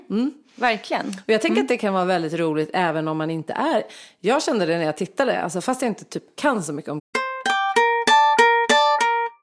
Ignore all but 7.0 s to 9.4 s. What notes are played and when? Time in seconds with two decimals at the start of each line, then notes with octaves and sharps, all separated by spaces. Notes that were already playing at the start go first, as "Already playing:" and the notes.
7.15 C5
7.46 G5 D6
7.76 A#4
8.07 D5 A5
8.39 A#4
8.69 D5 A5
9.01 A#4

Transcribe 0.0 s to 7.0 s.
Verkligen. Och jag tänker att det kan vara väldigt roligt även om man inte är. Jag kände det när jag tittade, alltså fast jag inte typ kan så mycket om